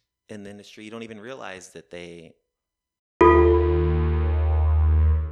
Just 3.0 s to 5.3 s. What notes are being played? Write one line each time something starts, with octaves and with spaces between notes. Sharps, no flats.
D#2 F4 A4